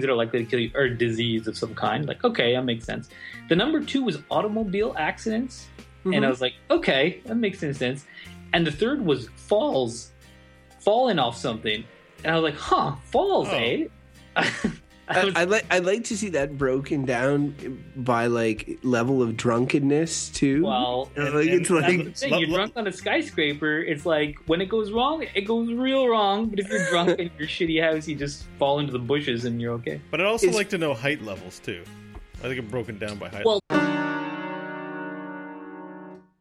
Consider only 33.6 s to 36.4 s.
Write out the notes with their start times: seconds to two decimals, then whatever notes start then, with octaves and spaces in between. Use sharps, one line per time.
33.70 D#3 F#3 D4